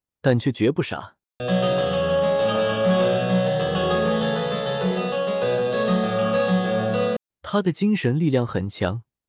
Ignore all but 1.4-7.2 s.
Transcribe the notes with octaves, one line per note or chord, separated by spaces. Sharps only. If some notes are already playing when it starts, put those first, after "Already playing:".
Already playing: B2
F#3 E4
C#3 D#4
E2 E4
C#4
C#4
G#3
A2 E4
D#4
A2 E4
C#4
F#3 F#4
B2 E4
B2
F#3
D#3
E2 E4
C#4 F#4
A3 G#4
E3
C#3 A4
C#3 B4
G#3 A4
C#3 A4
F#2 B4
B3
C#4
G#3
B2 B4
B2
A3 C#5
F#3 D#5
A2
C#4
B3 C#5
F#3
A2
A2
B3 B4